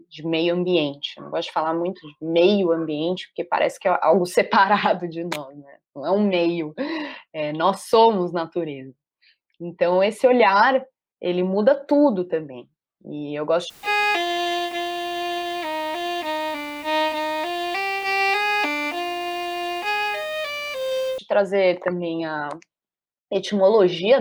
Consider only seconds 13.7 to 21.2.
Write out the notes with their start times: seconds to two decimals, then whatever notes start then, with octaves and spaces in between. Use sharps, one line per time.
13.84 G#4
14.15 F4
14.74 F4
15.64 D#4
15.95 F4
16.24 D#4
16.54 D4
16.84 D#4
17.14 D#4
17.44 F4
17.75 G4
18.04 G4
18.34 G#4
18.64 D4
18.94 F4
19.84 G#4
20.14 D#5
20.45 D5
20.74 C5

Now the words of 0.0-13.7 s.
de meio ambiente. Eu não gosto de falar muito de meio ambiente, porque parece que é algo separado de nós, né? Não é um meio. É, nós somos natureza. Então, esse olhar, ele muda tudo também. E eu gosto